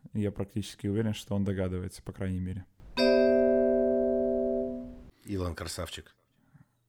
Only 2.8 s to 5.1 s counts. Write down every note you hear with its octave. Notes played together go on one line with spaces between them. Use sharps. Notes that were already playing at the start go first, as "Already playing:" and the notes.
B3 G4 C5 D5 E5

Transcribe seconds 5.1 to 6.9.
Илон красавчик.